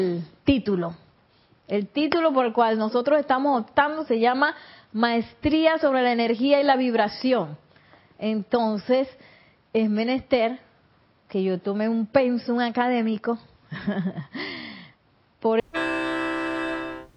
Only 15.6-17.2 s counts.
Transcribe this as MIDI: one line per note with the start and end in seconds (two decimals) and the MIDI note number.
15.75 16.99 48
15.75 16.99 62
15.75 16.99 64